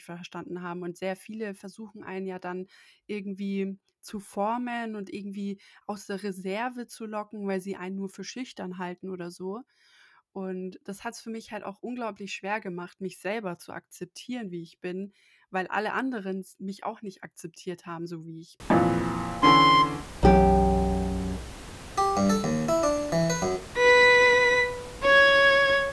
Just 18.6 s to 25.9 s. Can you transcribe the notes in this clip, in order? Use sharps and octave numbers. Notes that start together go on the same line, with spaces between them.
F2 A#2 E3
D3 E3 C#4 C6
B1 F#2 E3 F#3 G4
G4
G2
A4
D#2
E4
D4
E3
B4
F#2
B4 B6
C#5 G#6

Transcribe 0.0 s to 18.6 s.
verstanden haben und sehr viele versuchen einen ja dann irgendwie zu formen und irgendwie aus der Reserve zu locken, weil sie einen nur für schüchtern halten oder so. Und das hat es für mich halt auch unglaublich schwer gemacht, mich selber zu akzeptieren, wie ich bin, weil alle anderen mich auch nicht akzeptiert haben, so wie ich